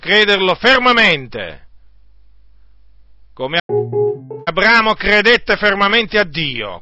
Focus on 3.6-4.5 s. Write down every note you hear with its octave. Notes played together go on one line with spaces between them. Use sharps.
A#2 F#4 G#4
C3 F#4 G#4
C3
A4